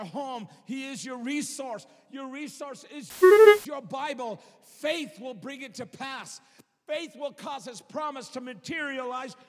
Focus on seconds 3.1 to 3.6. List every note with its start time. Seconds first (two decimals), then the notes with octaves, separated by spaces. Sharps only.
3.23 F#4
3.31 G#4
3.38 A4
3.46 G#4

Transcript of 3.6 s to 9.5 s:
your Bible. Faith will bring it to pass. Faith will cause His promise to materialize